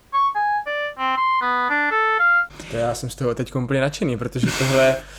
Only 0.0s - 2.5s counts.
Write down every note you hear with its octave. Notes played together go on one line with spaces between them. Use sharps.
C#6
G#5
D5
C4
C6
B3
D4
A4
F5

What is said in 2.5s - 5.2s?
To já jsem z toho teď úplně nadšený, protože tohle